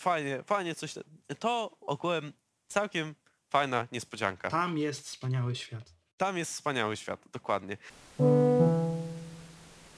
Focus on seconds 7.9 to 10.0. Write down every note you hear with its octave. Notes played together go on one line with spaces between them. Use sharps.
D3 B3
E3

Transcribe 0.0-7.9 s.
Fajnie, fajnie coś. To ogółem całkiem fajna niespodzianka. Tam jest wspaniały świat. Tam jest wspaniały świat, dokładnie.